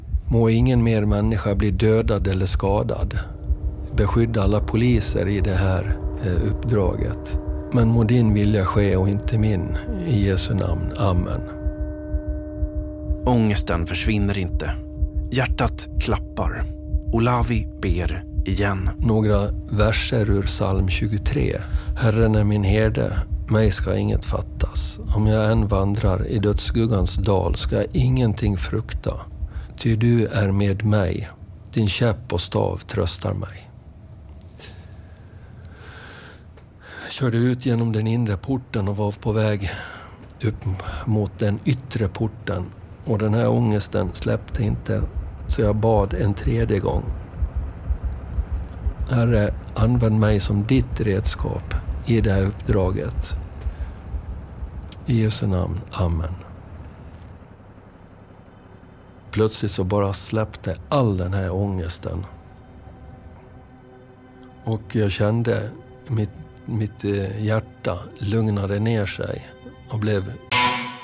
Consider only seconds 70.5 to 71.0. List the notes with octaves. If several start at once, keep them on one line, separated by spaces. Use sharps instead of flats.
B2